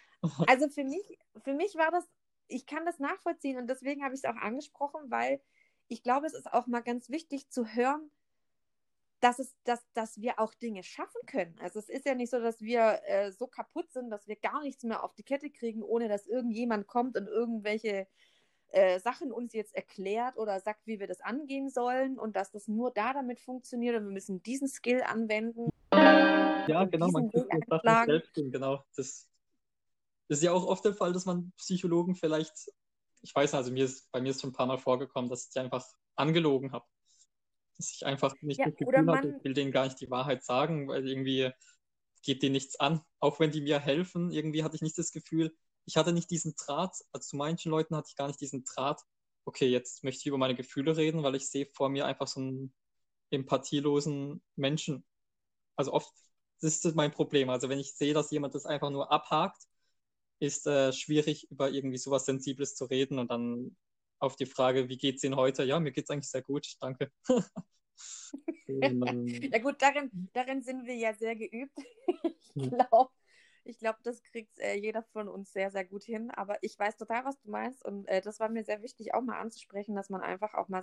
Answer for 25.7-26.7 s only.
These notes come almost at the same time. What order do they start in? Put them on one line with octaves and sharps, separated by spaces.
G3 D#4 C#4 G4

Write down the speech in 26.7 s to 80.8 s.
Ja, genau, man kann das selbst tun, genau. Das, ist ja auch oft der Fall, dass man Psychologen vielleicht, ich weiß nicht, also mir ist, bei mir ist schon ein paar Mal vorgekommen, dass ich die einfach angelogen habe. Dass ich einfach nicht Ja, das Gefühl man- ich will denen gar nicht die Wahrheit sagen, weil irgendwie geht denen nichts an. Auch wenn die mir helfen, irgendwie hatte ich nicht das Gefühl, ich hatte nicht diesen Draht, also zu manchen Leuten hatte ich gar nicht diesen Draht, okay, jetzt möchte ich über meine Gefühle reden, weil ich sehe vor mir einfach so einen empathielosen Menschen. Also oft, das ist mein Problem. Also wenn ich sehe, dass jemand das einfach nur abhakt, ist äh, schwierig, über irgendwie sowas Sensibles zu reden und dann auf die Frage, wie geht's Ihnen heute? Ja, mir geht's eigentlich sehr gut, danke. Ja gut, darin, darin sind wir ja sehr geübt. ich Hm. glaube, ich glaub, das kriegt äh, jeder von uns sehr, sehr gut hin. Aber ich weiß total, was du meinst. Und äh, das war mir sehr wichtig, auch mal anzusprechen, dass man einfach auch mal